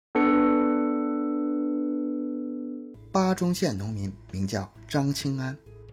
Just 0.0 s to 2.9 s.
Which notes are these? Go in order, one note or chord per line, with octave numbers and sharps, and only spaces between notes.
B3 D4 A4 B4 C#7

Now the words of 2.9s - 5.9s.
巴中县农民名叫张清安，